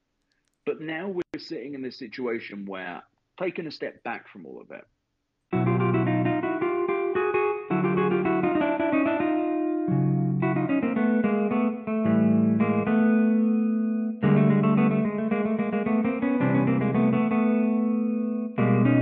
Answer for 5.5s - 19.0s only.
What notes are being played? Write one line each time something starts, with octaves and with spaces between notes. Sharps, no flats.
B2 F#3 E4 F#4
F4 G4
F4 G4
E4 F#4
D#4 F4
D#4 F4
E4 F#4
F4 G4
F4 G4
F#4 G#4
F#4 G#4
D3 F#3 E4 F#4
F4 G4
F#4 G#4
F4 G4
E4 F#4
D#4 F4
D#4
D4 E4
D4 E4
C#4 D#4
D4 E4
D#4 F4
C#3 F#3
E4 F#4
D#4 F4
C#4 D#4
A#3 C4
A3 B3
G#3 A#3
A3 B3
A3
A2 E3 G3
G#3 A#3
A3 B3
D3 G3 G#3 A#3
A3
G#3
A3
A3 B3
A3
G#3
A3
G#3 A#3
A3
G#3 A#3
G#3 A#3
A3 B3
A#3 C4
B3 C#4
C3 E3 G3 C4 D4
B3 C#4
A#3 C4
G#3 A#3
A3 B3
A3 B3
A3 B3
B2 G3 G#3 A#3
C#4 D#4